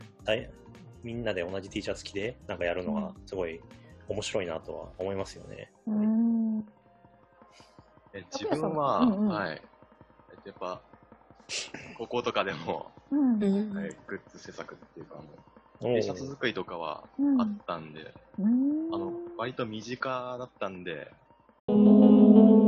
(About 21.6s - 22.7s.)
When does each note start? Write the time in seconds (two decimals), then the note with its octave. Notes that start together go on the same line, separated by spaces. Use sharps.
21.68 G#3 B3
21.85 A3 C4
22.02 G#3 B3
22.18 A3
22.36 A3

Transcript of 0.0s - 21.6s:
大 みんなで同じ T シャツ着てなんかやるのはすごい 面白いなとは思いますよね。うんえ自分は、うんうんはい。えっとやっぱ、高校とかでも、はい、グッズ制作っていうか、も う、お T シャツ作りとかはうんあったんで、うんあの、割と身近だったんで、